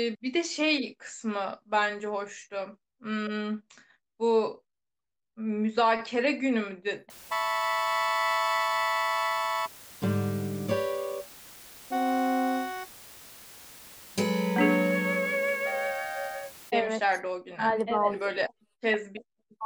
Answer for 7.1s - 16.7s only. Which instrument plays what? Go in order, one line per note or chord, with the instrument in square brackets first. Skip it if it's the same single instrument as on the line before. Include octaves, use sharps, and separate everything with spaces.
[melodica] E5 A5 B5 C#6
[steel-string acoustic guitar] G#2 D3 G3
G4 B4 C#5 D5
[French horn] C4 [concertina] F#4 F#5
[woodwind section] F#3 [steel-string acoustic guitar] G#3 A4 B4
[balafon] A#3 D4 G#4 [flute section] C#5
[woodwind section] D#5 F5 G5